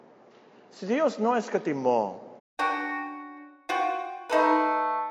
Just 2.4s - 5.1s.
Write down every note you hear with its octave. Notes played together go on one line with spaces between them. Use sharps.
C#4 D4 F#4 G5
F4 F#4 G5
A3 D#4 A4 B4